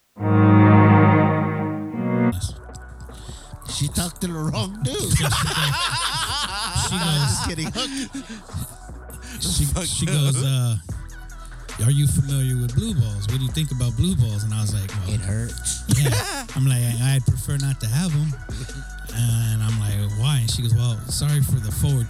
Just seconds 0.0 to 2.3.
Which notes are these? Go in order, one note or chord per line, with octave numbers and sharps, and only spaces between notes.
G#2 D#3 F#3
B2 F#3 A#3